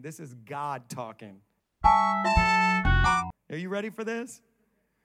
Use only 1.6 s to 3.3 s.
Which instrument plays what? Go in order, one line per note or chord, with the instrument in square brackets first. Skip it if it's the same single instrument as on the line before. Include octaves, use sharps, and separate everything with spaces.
[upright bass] G3 [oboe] E5 [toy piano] G#5 A5 [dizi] C#6
[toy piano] F4 E5 C6 [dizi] A5
[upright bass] F#3 [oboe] A4
[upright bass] F1 [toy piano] C#4 [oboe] F#4
[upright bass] F2 [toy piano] F#5 A#5 B5 [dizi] D6